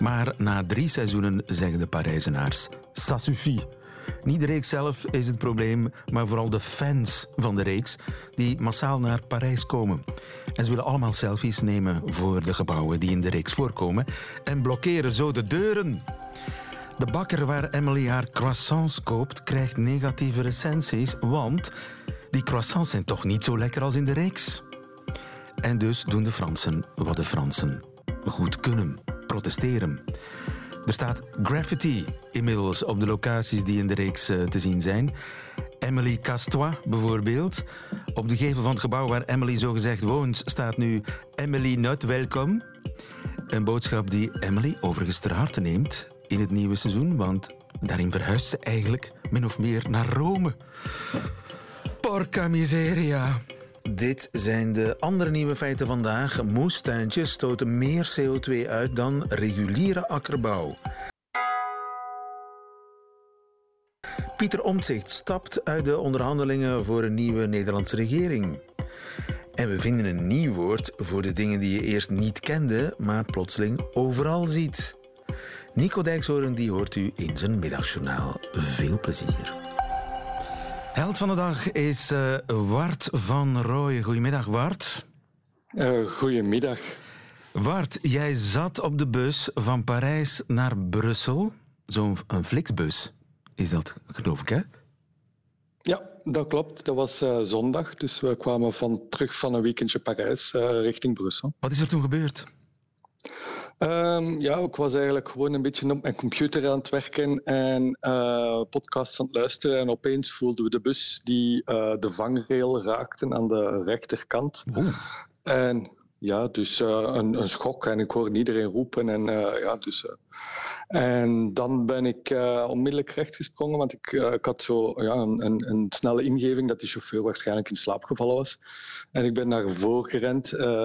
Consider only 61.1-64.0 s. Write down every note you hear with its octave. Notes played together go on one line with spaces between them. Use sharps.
G#4 B4 F#5 F6